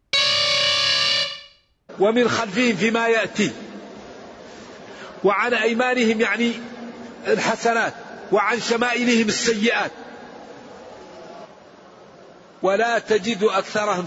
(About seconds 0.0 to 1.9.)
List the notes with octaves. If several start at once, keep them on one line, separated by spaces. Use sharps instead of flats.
C#5 D5